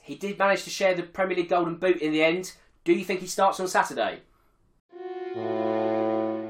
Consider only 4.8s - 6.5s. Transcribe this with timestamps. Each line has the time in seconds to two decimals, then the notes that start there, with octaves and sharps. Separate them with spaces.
4.94 F4 F#4
5.36 A2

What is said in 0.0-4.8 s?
He did manage to share the Premier League Golden Boot in the end. Do you think he starts on Saturday?